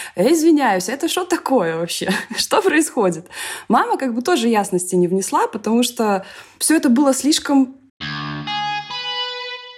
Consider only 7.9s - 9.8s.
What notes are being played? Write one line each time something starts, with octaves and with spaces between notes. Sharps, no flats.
D2
G#4
B4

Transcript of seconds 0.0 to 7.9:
я извиняюсь, это что такое вообще? Что происходит? Мама как бы тоже ясности не внесла, потому что все это было слишком